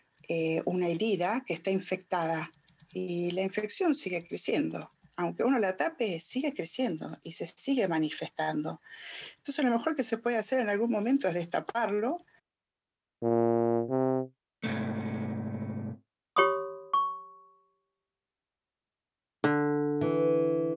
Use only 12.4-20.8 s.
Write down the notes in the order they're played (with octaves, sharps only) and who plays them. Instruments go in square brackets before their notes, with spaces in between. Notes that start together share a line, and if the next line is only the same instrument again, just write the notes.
[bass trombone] A#2
C3
[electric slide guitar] G#2 C3 A3
[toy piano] G4 C#5 B5 C6 D#6
C#6
[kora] D3
[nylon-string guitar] E3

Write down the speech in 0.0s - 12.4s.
eh, una herida que está infectada y la infección sigue creciendo. Aunque uno la tape, sigue creciendo y se sigue manifestando. Entonces, lo mejor que se puede hacer en algún momento es destaparlo